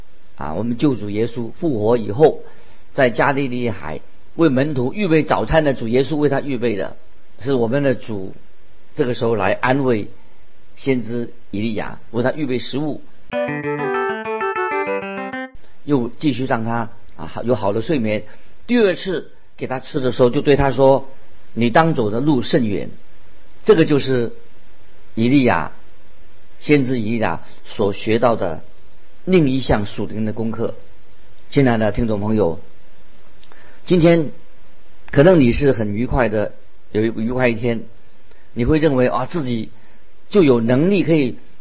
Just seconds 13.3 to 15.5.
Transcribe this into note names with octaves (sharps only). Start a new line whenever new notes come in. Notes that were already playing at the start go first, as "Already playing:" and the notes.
B3 D5
D3
D3 A4
B3 G4 A4
A4
A3
A3 A4
G4 A4
F#4 A4
D4 G4
G3 B4
G3
C4
C4